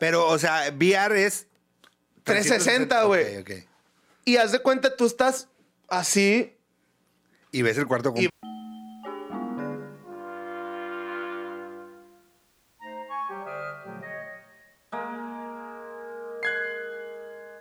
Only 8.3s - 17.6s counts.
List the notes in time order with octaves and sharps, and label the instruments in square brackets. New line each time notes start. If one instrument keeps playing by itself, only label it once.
[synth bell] A3 G7
D4 G4 C#5 G#5
G3 G#3 B3 E4
D3 D4 G#4 F#6 A#6
[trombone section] G2 F4
[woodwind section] A3 D#4 C5 A#5
G#5 C#6
F#3 G3 G4
D3 C5 D5 E5 D#6 F6
A#2 D3 F3 F#3 A3 G4
C#5 D#5
[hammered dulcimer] G#3 A#3
[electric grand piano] F#6 G#6 C7